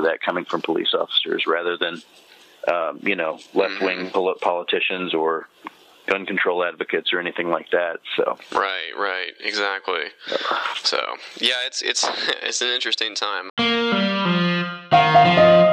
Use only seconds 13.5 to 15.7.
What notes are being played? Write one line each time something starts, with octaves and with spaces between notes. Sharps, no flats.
A#3
G3
F3
D#3 F5
F5
F3
D#5